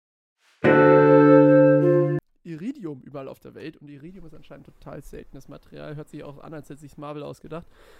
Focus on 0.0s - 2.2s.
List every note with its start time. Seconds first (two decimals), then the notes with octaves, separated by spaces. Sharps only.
0.64 D3 D4 F#4 A4 C5
1.81 F4